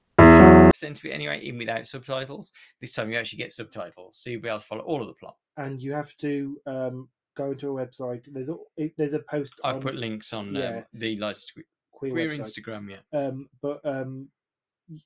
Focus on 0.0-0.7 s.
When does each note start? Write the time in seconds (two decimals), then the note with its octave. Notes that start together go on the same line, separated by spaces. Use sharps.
0.19 E2
0.39 F#3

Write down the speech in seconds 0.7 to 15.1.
percent of it anyway, even without subtitles. This time you actually get subtitles, so you'll be able to follow all of the plot. and you have to um, go into a website. There's a there's a post. I've on put links on yeah. um, the license queer, queer. Instagram. Yeah. Um, but um,